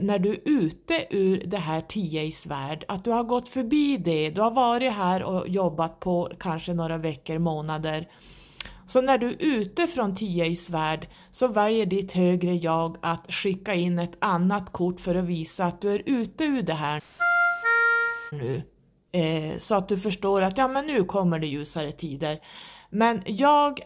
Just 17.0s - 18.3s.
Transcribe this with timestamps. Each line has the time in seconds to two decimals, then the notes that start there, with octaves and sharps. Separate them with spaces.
17.20 F5
17.64 A#4